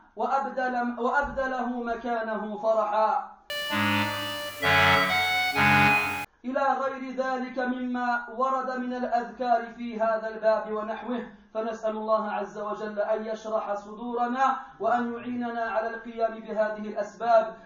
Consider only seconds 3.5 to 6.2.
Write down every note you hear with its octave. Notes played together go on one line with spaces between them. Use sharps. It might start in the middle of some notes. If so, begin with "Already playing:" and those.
Already playing: D5
G#2 G#3 D4
F#2 D3 F#3 C#4 E5
F#5
F#2 C#3 G#3 D4 G#5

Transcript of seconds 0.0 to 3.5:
وأبدل وأبدله مكانه فرحا.